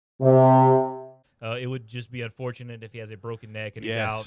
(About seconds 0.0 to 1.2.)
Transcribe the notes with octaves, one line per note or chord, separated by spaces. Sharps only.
C3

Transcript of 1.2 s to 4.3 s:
Uh, it would just be unfortunate if he has a broken neck and he's out